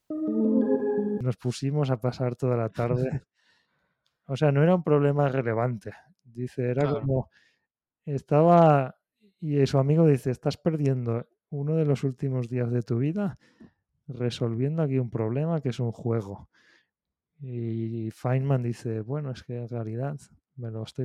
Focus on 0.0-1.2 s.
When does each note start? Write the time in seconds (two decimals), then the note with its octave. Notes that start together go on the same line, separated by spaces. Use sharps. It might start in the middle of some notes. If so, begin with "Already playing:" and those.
0.10 D#4
0.27 A3
0.44 C4
0.61 G#4
0.80 G#4
0.97 G#3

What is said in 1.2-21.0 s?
nos pusimos a pasar toda la tarde. O sea, no era un problema relevante. Dice, era como... Estaba... Y su amigo dice, estás perdiendo uno de los últimos días de tu vida resolviendo aquí un problema que es un juego. Y Feynman dice, bueno, es que en realidad me lo estoy